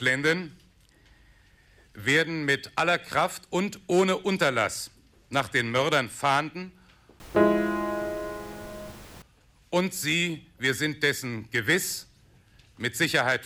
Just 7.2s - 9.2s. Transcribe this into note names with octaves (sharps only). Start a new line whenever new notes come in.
F3 G#3 E4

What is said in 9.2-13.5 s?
und sie, wir sind dessen gewiss, mit Sicherheit